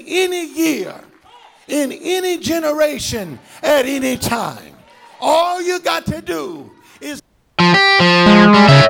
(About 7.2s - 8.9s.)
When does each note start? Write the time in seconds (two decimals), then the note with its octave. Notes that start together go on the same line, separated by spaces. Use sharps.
7.60 F3
7.74 G4
8.00 F3
8.26 G#3
8.54 G3
8.69 C#3 C#5 E5